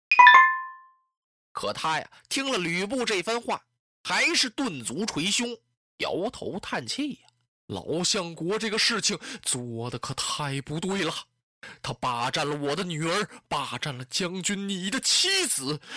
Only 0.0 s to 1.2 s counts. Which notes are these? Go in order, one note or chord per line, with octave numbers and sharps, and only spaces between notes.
D#7
B5
A6
C6